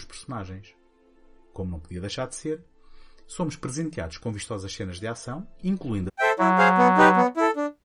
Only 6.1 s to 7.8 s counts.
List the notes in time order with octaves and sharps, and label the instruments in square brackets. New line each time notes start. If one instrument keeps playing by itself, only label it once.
[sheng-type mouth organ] A4 C5 E5 G5
[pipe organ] F#3 [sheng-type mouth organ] E4
[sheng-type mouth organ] G#4 C5 F5
B3
D#4 G4 B4
B3
E4 A4
D4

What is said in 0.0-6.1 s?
personagens. Como não podia deixar de ser, somos presenteados com vistosas cenas de ação, incluindo